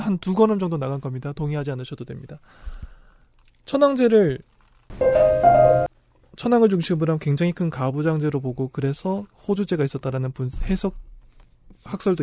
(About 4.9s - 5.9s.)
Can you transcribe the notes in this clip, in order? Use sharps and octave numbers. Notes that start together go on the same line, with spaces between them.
C5
D#5
F5
D#5
C5